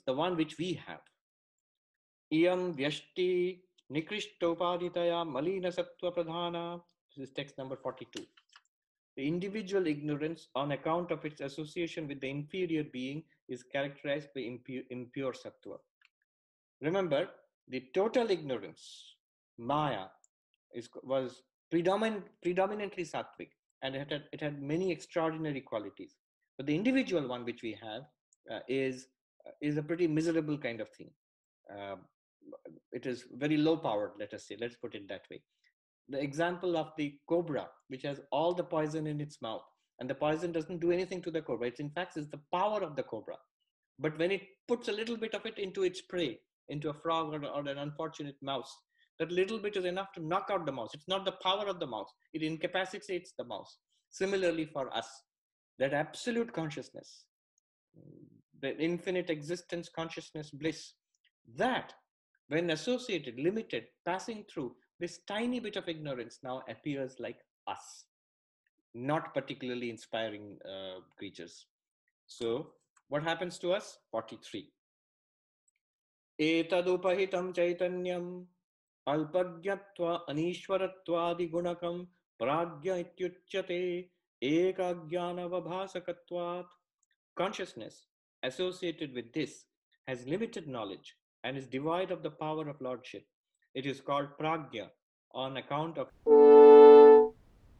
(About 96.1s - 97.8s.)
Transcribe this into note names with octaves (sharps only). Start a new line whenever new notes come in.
B3 D4 A4